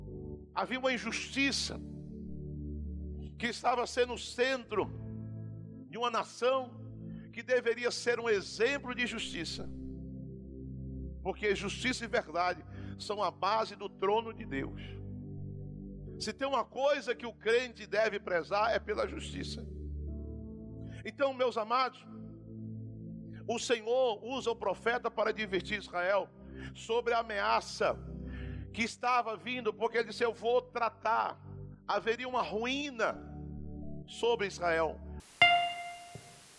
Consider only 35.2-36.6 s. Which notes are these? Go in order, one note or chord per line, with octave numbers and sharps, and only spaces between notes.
F5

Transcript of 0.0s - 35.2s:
Havia uma injustiça que estava sendo o centro de uma nação que deveria ser um exemplo de justiça. Porque justiça e verdade são a base do trono de Deus. Se tem uma coisa que o crente deve prezar é pela justiça. Então, meus amados, o Senhor usa o profeta para divertir Israel sobre a ameaça que estava vindo, porque ele disse: Eu vou tratar. Haveria uma ruína sobre Israel